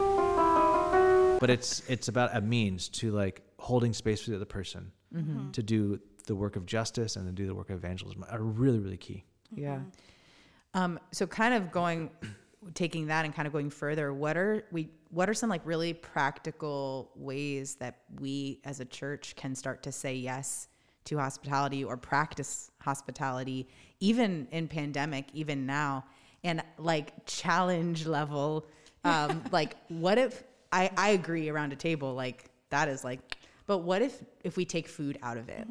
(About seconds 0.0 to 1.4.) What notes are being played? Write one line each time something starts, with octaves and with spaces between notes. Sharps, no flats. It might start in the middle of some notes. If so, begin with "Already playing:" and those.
Already playing: G4
F4
E4
D#4
F4
F#4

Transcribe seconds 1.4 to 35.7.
but it's it's about a means to like holding space for the other person to do the work of justice and to do the work of evangelism are really, really key. Yeah. Um, so kind of going, taking that and kind of going further, what are we, what are some like really practical ways that we as a church can start to say yes to hospitality or practice hospitality, even in pandemic, even now, and like challenge level, um, like what if I, I agree around a table, like that is like, but what if, if we take food out of it?